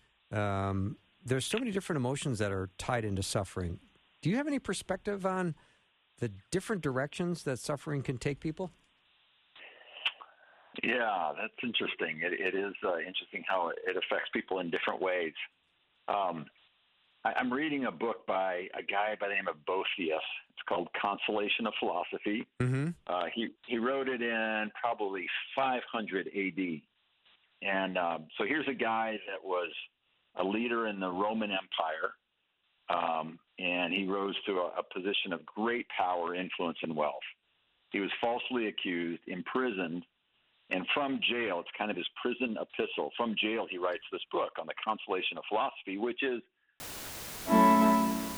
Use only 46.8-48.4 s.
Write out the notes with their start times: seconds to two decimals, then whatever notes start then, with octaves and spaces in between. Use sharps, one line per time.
47.46 F#3 A3 C#4 E4 A4